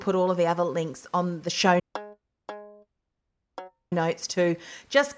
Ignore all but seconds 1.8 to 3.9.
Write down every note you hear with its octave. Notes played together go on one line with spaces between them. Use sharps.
G#3
G#3
F#3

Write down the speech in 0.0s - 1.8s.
put all of the other links on the show